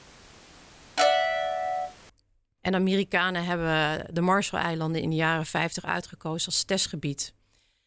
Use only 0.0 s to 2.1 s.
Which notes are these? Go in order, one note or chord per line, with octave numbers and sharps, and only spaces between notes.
D5 E5 F#5